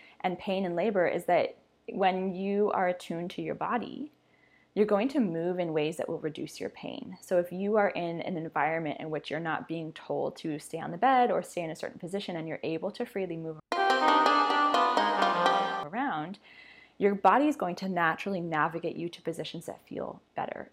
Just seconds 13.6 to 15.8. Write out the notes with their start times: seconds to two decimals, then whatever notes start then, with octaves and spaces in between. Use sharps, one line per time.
13.72 F4
13.77 G4
13.90 C4
14.01 D#4
14.08 D4
14.25 D4 G#4
14.49 D4 G4
14.74 B3 F4
14.97 G#3 D#4
15.16 G3
15.22 F4
15.34 F3
15.46 G4
15.52 G3